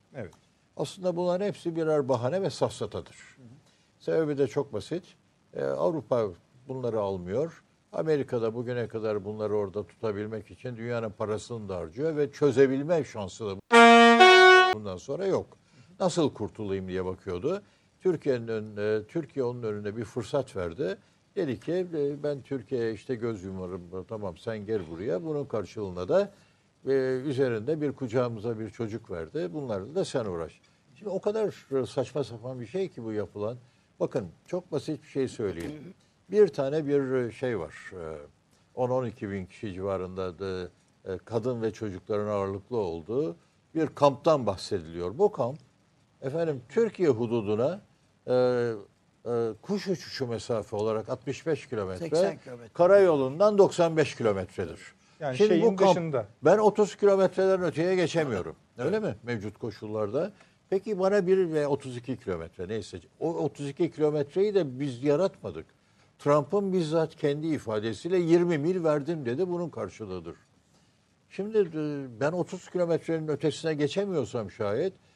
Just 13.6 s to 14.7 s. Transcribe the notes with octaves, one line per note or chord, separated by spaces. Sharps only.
A#3
F#4